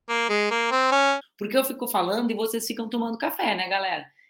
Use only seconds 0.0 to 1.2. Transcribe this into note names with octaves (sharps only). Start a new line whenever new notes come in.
A#3
G#3
A#3
C4
C#4